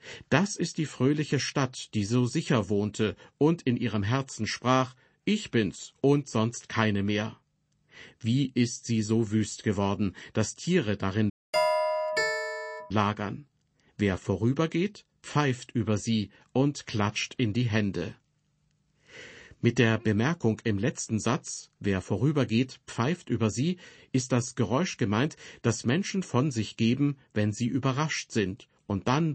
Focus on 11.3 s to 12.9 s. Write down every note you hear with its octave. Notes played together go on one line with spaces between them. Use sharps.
D#5 F5 B5
A4